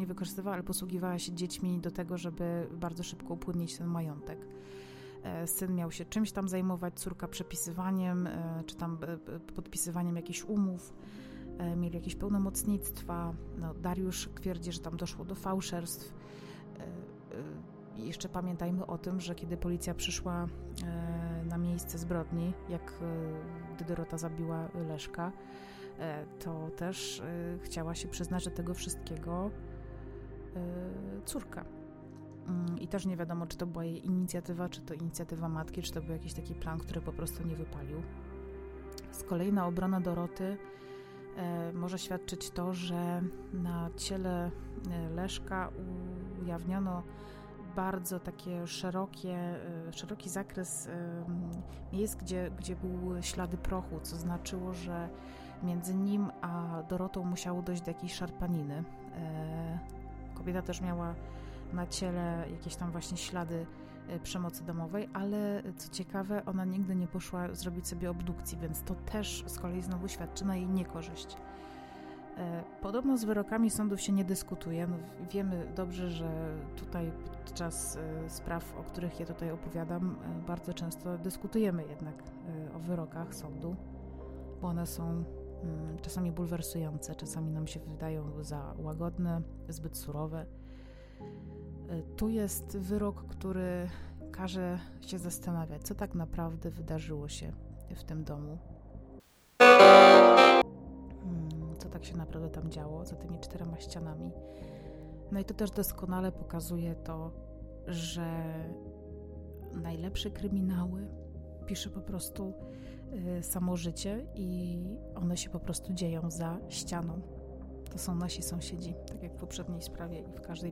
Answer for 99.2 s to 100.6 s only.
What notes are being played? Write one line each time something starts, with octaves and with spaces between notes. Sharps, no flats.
B3 C#5 B5 D6
G3 B3 F4 G#4
F4 A#4
C4 G4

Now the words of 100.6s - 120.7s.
hmm, co tak się naprawdę tam działo za tymi czterema ścianami. No i to też doskonale pokazuje to, że najlepsze kryminały pisze po prostu y, samo życie i one się po prostu dzieją za ścianą. To są nasi sąsiedzi, tak jak w poprzedniej sprawie i w każdej